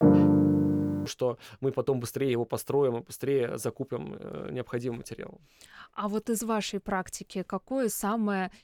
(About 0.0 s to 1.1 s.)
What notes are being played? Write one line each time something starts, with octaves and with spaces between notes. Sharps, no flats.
G2 D3 F3 A#3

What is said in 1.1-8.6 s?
что мы потом быстрее его построим и быстрее закупим необходимый материал. А вот из вашей практики, какое самое,